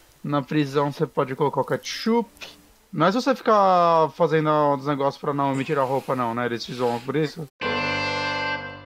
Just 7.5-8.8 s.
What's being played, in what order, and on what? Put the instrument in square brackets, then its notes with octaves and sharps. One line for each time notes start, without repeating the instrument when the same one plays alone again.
[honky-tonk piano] G1 B4 C6 [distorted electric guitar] D4 [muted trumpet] C5